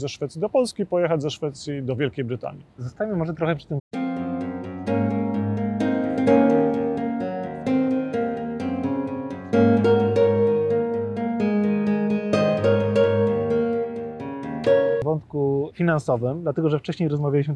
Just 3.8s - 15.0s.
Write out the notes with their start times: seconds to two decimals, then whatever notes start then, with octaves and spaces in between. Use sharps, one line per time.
3.93 F3 C4
4.16 F#2
4.41 F#2
4.64 F#2
4.86 G#2 A#3 C#4
5.10 A#3
5.34 G#2
5.57 A#3
5.80 A#3 C4 D#4
6.04 D#2
6.18 C4
6.27 D#3 A#3 C#4
6.50 D#2
6.74 D#2
6.97 A#3
7.20 F#3
7.43 D#2
7.66 D#3 C4
7.91 D#3
8.13 D#2 A#3
8.37 A#3
8.60 F#2 C4
8.83 C#3
9.07 C#3
9.30 F#2
9.53 G#2 A#3 C#4
9.77 G#2
9.84 F#4 A#4
10.00 G#2
10.16 A#4 C#5
10.23 G#2
10.47 D#3
10.70 A#3
10.94 G#2
11.17 A#3
11.40 G#3
11.64 D#3
11.87 G#3
12.10 G#3
12.33 D#3 C5 D#5
12.57 G#2
12.64 A#4 C#5
12.80 G#2
12.95 A#4 C#5
13.03 G#2
13.27 D#2
13.50 A#3
13.73 D#2
13.96 D#2
14.20 C#3
14.43 D#2
14.66 C#3 A#4 C#5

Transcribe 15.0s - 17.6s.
wątku finansowym, dlatego że wcześniej rozmawialiśmy